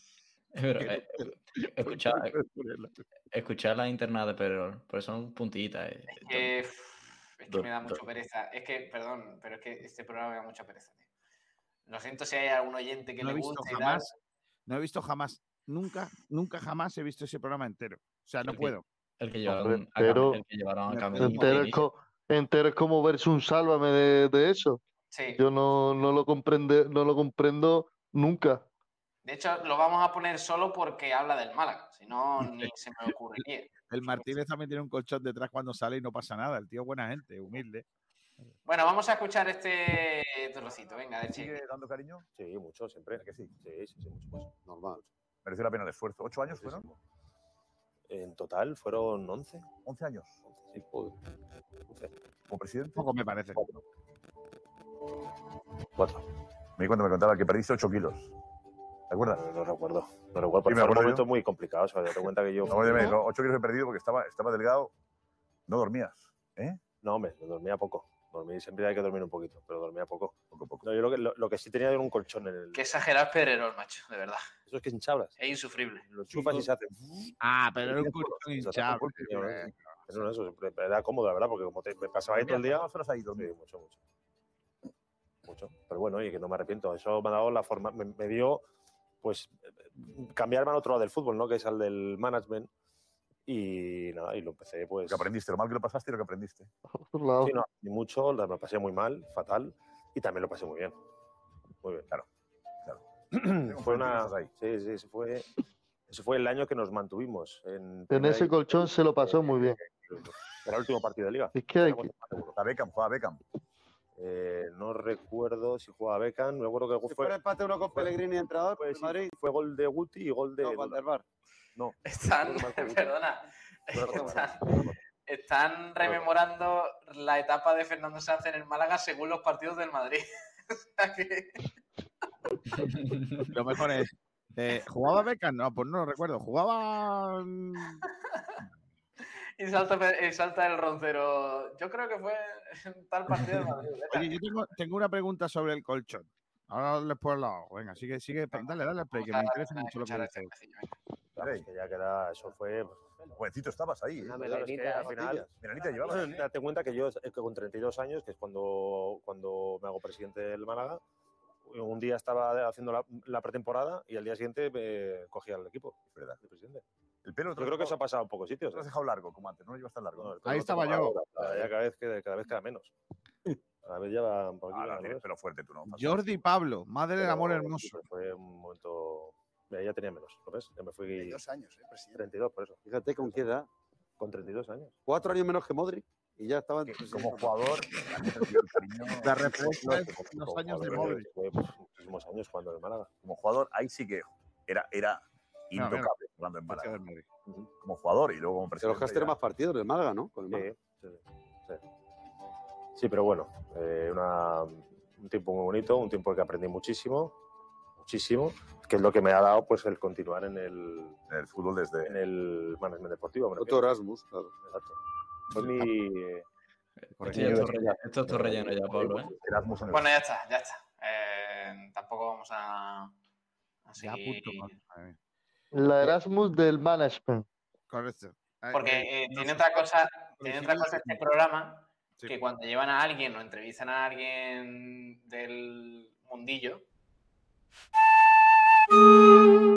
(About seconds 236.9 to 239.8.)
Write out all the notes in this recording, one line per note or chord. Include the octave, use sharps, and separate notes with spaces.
A5
A3 G#4 D#6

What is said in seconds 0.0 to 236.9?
eh, escuchar, escuchar la interna de Pedrerol, por son puntitas. Eh, es que, es que me da mucha pereza. Es que, perdón, pero es que este programa me da mucha pereza. Lo siento si hay algún oyente que no le guste jamás, No he visto jamás, nunca, nunca jamás he visto ese programa entero. O sea, no puedo. El que llevaron, entero, a, el que llevaron a Entero, es como, entero es como verse un sálvame de, de eso. Sí. Yo no, no, lo comprende, no lo comprendo nunca. De hecho, lo vamos a poner solo porque habla del Málaga, si no, ni se me ocurriría. El Martínez también tiene un colchón detrás cuando sale y no pasa nada. El tío es buena gente, humilde. Bueno, vamos a escuchar este trocito. Venga, de ¿Sigue dando cariño? Sí, mucho, siempre. que sí? Sí, sí, sí, mucho más. Normal. Mereció la pena el esfuerzo. ¿Ocho años fueron? En total fueron 11. ¿11 años? Sí, joder. ¿Como presidente? Poco me parece. Cuatro. Cuatro. Me cuando me contaba que perdiste 8 kilos. ¿Te acuerdas? No, recuerdo. No recuerdo. Porque sí, un momento muy complicado. O sea, te cuenta que yo. No, oye, 8 kilos he perdido porque estaba, estaba delgado. No dormías. ¿Eh? No, hombre, dormía poco. Dormí, siempre hay que dormir un poquito, pero dormía poco. poco, poco. No, yo lo que, lo, que, sí tenía era un colchón en el. Qué exagerado Pedrerol, macho, de verdad. Eso es que es hinchablas. Es insufrible. Lo chupas y se hace. Ah, pero era un colchón hinchable. Eso no, eso era cómodo, la verdad, porque como te, me pasaba ahí todo el día. horas ahí dormir. Sí, mucho, mucho. Mucho. Pero bueno, oye, que no me arrepiento. Eso me ha dado la forma. me dio pues cambiarme al otro lado del fútbol, ¿no? Que es al del management. Y nada, y lo empecé, pues. ¿Qué aprendiste? ¿Lo mal que lo pasaste y lo que aprendiste? Sí, no, ni mucho, lo pasé muy mal, fatal, y también lo pasé muy bien. Muy bien. Claro, claro. fue una. Sí, sí, ese fue, ese fue el año que nos mantuvimos. En, en ese colchón se lo pasó muy bien. Era el último partido de liga. Es que hay que... A Beckham, fue a Beckham. Eh, no recuerdo si jugaba Beckham, me acuerdo que si fue. empate uno con Pellegrini entrador, pues, Madrid. Fue gol de Guti y gol de. No, Van der Bar. No. Están, perdona. Están, rememorando la etapa de Fernando Sánchez en el Málaga según los partidos del Madrid. Lo mejor es. Eh, ¿Jugaba Beckham? No, pues no lo recuerdo. Jugaba. y, salta, y salta el roncero. Yo creo que fue tal partido de Madrid. Oye, yo tengo, tengo una pregunta sobre el colchón. Ahora les puedo lado. Venga, sigue, sigue. Dale, dale al play, que me interesa mucho lo que dices. Claro, es que ya queda, eso fue. Jovencito estabas ahí. ¿eh? Una melanita, al final. Melanita llevabas. Date cuenta que yo, que con 32 años, que es cuando, cuando me hago presidente del Málaga, un día estaba haciendo la, la pretemporada y al día siguiente me cogía el equipo. Es verdad. El presidente. El pelo Yo creo que eso ha pasado en pocos sitios. Lo has ¿eh? dejado largo, como antes, no lo llevas tan largo. Ahí estaba yo. Ya cada vez, que- cada vez queda menos. Cada vez lleva un poquito tienes ¿no? pelo fuerte tú, ¿no? Jordi Pablo, madre del Pero amor hermoso. sí, Fue un momento. Mira, ya tenía menos, ¿lo ves? Ya me fui. Dos años, ¿eh, presidente? 32, por eso. Fíjate con qué edad. Con 32 años. Cuatro años menos que Modric y ya estaba en como jugador, La respuesta es los años de Modric. Fue pues, muchísimos años jugando en Málaga. como jugador, ahí sí que era, era Intocable jugando en Málaga. Como jugador y luego como presidente. los tener ya. más partidos del Málaga, ¿no? Con el Málaga. Sí, sí, sí. Sí, pero bueno, eh, una- un tiempo muy bonito, un tiempo que aprendí muchísimo, muchísimo, que es lo que me ha dado pues el continuar en el, En el fútbol desde. en el management deportivo. Otro. Erasmus, claro. Exacto. Fue mi. eh, Esto ya está relleno- esto está relleno ya, Pablo, ¿eh? Erasmus en el- Bueno, ya está, ya está. Eh, tampoco vamos a. a Ya punto. La Erasmus del management. Correcto. Eh, Porque eh, eh, no tiene sé. otra cosa, tiene otra cosa este programa, Sí. que cuando llevan a alguien o entrevistan a alguien del mundillo,